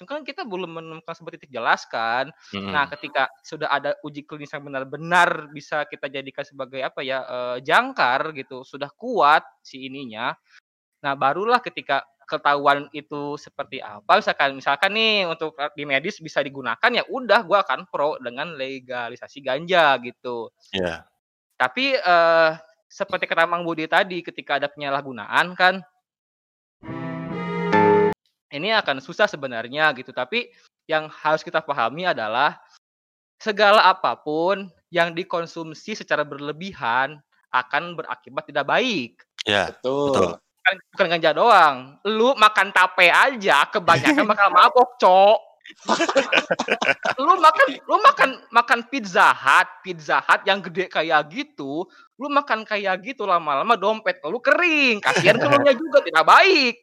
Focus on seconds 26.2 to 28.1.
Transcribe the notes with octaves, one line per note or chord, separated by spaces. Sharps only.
C3 E3
F3 G#4 A#4
G#2 A5